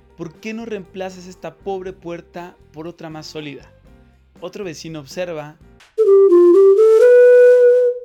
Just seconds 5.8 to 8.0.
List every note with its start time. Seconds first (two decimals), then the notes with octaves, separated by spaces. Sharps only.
5.98 A4
6.06 G4
6.30 F4
6.54 G4
6.77 A4
7.00 B4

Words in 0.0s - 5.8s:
¿por qué no reemplazas esta pobre puerta por otra más sólida? Otro vecino observa